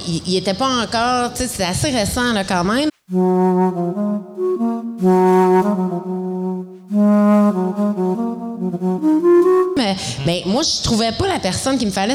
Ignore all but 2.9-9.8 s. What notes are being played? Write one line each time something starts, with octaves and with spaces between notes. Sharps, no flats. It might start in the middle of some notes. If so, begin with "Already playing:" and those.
F#3
F3
G#3
F#4
A#3
F#3
G#3
F#3
F3
F#3
G#3
F#3
G#3
F#3
A#3
A#3
F#3
F3
F#3
D#4
F4
F#4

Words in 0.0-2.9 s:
il n'était pas encore, tu sais, c'est assez récent là, quand même.